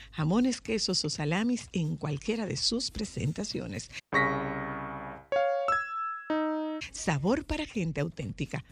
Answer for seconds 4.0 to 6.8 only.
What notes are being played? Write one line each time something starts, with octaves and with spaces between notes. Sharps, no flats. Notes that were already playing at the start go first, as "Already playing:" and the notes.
C2 C#3 C#6 A#6 B6
C#5 F5
E6 G#6
D#4